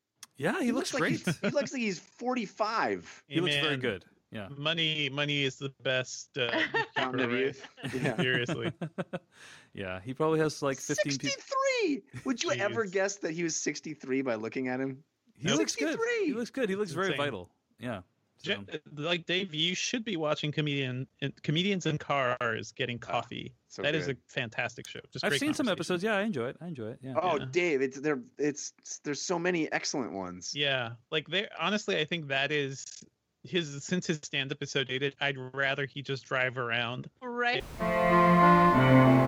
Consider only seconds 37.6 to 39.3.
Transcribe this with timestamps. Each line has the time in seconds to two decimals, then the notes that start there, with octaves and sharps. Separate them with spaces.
37.80 F3 A3
38.11 F4
38.41 D4
38.72 C3 A3
39.04 A#2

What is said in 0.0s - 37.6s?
yeah, he, looks, like great. he's- he looks like he's 45. he looks very good. Yeah. Money, money is the best. Uh, Fountain of youth. Yeah. Seriously, Yeah, he probably has like 15 people. 63. Would you ever guess that he was 63 by looking at him? He looks good. 63. He looks good. He looks very Insane. vital. Yeah. So- like Dave, you should be watching comedian comedians in cars getting ah, coffee. so That is good. a fantastic show. Just I've seen some episodes. Yeah, I enjoy it. I enjoy it. Yeah. Oh, Yeah. Dave, it's there. It's there's so many excellent ones. Yeah, like there. Honestly, I think that is his. Since his stand-up is so dated, I'd rather he just drive around Right?